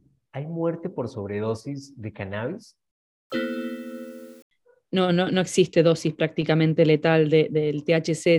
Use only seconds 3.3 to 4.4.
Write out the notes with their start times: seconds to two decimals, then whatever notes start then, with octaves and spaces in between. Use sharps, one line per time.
3.32 A#3 B3 E4 A4 C5 E6